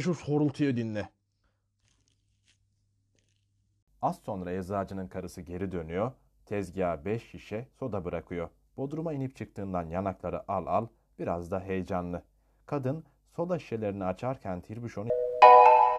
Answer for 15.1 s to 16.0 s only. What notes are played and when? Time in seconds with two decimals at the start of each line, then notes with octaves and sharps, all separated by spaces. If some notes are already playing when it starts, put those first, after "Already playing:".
Already playing: B4 D#5
15.42 B4 D#5 F#5 G#5 B5
15.66 A5